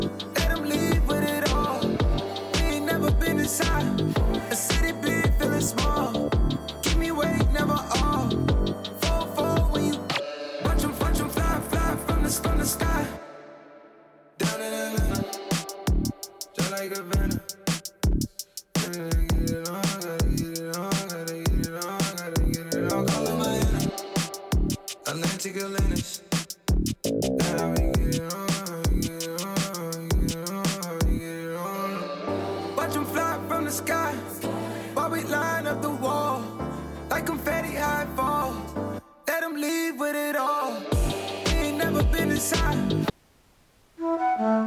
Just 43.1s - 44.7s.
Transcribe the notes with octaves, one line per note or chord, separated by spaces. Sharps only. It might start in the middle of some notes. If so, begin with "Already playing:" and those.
E4
F#5
A3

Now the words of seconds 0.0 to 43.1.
Let 'em leave with it all. We ain't never been inside. A city big, feeling small. Keep me awake, never off. Fall, fall when you. Watch 'em, watch 'em fly, fly from the, from the sky. Down in Atlanta. Just like a venom. Get it on, gotta get it on, gotta get it on, gotta get it on. Atlantic Atlantis. Now we get it on, get it on, get it on, get it on. Watch fly from the sky, while we line up the wall, like confetti high fall. Let 'em leave with it all. We ain't never been inside.